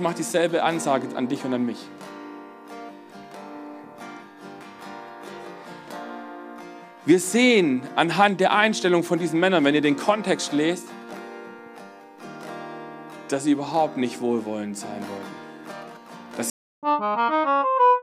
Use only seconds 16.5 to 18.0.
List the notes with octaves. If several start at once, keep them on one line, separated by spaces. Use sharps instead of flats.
D4
G#3
A#3
D#4
C#4
C5
B4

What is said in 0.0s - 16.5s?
macht dieselbe Ansage an dich und an mich. Wir sehen anhand der Einstellung von diesen Männern, wenn ihr den Kontext lest, dass sie überhaupt nicht wohlwollend sein wollten dass